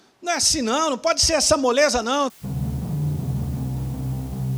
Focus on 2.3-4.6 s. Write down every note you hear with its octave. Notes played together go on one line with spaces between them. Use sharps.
D2 C3 G3
A3
F2 D3 F3
D2 C3 G3
A3
C2 C3 C4
D4
C2 C3 C4
C4
C3 G3